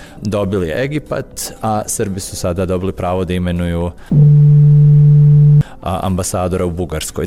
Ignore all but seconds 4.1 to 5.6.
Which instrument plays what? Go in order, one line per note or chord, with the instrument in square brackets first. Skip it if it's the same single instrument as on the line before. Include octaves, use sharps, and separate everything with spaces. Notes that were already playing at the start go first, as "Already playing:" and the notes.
[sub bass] D3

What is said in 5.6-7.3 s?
ambasadora u Bugarskoj.